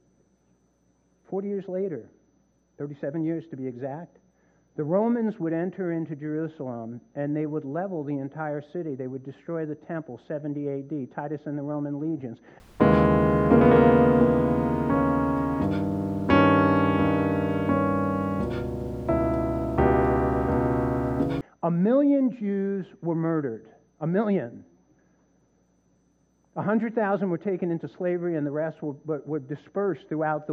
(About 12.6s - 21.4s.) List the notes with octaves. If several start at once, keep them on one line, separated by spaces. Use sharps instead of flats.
D#2 C#3 E3 G#3
D#2 C#3 E3 A#3
B3
A#3
D#2 C#3 E3
D#2 C#3 E3 C#4
G2 D#3
G2 D#3 C#4
G2 D#3
G2 D#3 C#4
C#2 B2
C#2 B2 E4
C#2 B2 G4
C#2 B2
C#3 E3